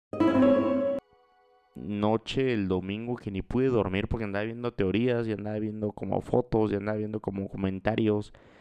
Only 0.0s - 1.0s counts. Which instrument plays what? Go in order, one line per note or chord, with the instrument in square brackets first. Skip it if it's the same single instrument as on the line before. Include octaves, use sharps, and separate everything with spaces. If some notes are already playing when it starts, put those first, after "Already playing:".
[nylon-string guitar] D#5
E4
C#4
C4
C#5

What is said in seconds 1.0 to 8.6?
noche el domingo que ni pude dormir porque andaba viendo teorías y andaba viendo como fotos y andaba viendo como comentarios.